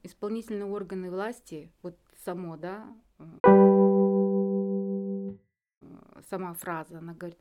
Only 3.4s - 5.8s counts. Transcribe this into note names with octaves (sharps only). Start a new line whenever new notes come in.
G3 G4 B4